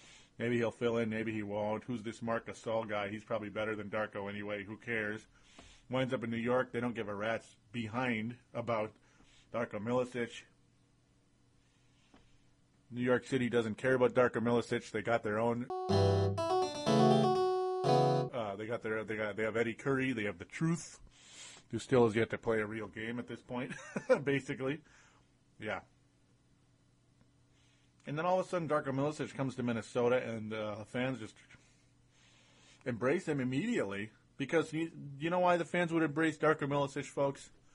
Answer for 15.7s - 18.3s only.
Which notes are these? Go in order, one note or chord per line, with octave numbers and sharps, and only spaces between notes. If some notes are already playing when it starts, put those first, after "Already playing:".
Already playing: F#4
G2 E3 G3
E4
F#4
D4
D4
C#3 E3 A3 E4
F#4
G4
F#4
F#4
C#3 E3 B3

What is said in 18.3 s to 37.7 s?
Uh, they got their. They got. They have Eddie Curry. They have the Truth, who still has yet to play a real game at this point. basically, yeah. And then all of a sudden, Darko Milicic comes to Minnesota, and uh, fans just embrace him immediately. Because you, you know why the fans would embrace Darko Milicic, folks?